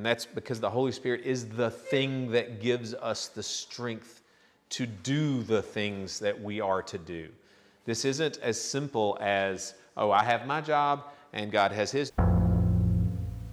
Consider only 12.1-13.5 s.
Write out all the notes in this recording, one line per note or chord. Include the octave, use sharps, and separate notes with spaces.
A1 F2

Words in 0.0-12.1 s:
that's because the Holy Spirit is the thing that gives us the strength to do the things that we are to do. This isn't as simple as, oh, I have my job and God has his